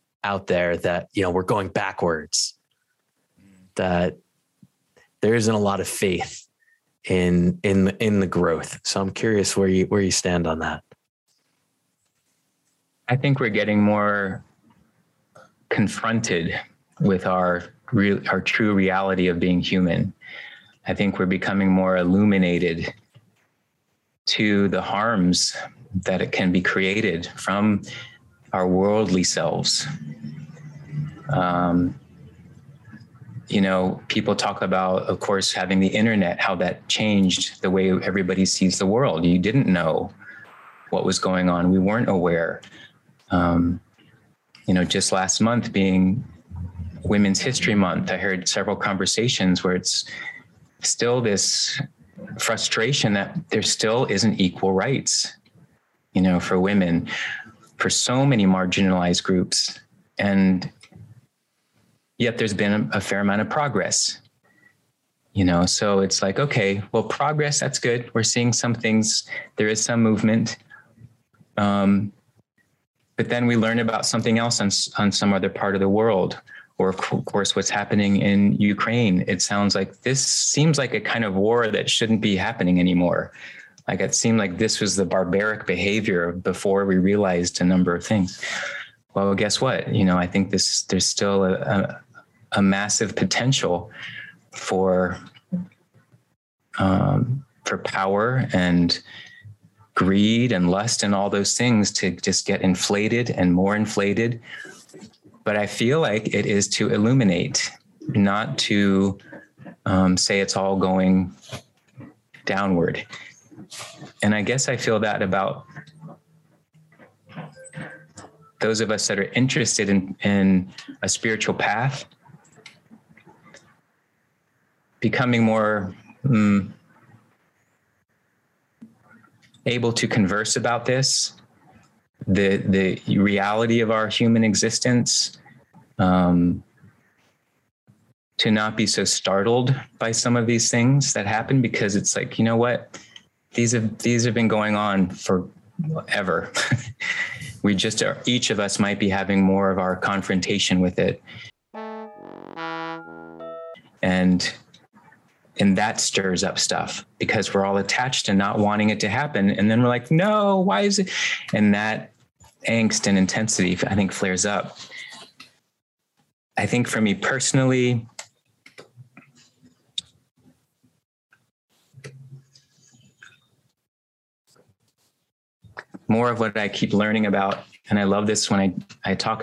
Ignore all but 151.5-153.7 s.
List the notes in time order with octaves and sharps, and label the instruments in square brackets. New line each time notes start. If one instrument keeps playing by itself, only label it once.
[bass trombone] A3 [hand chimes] A4 D#5 G#5
[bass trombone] F#1
[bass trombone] E3 [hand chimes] G#5 F6
[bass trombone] E2
[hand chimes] B4 E5 E6